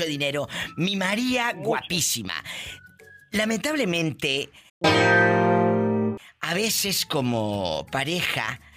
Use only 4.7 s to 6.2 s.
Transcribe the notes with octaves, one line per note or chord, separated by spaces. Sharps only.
A2 F3 G3 D#4 G4 A#4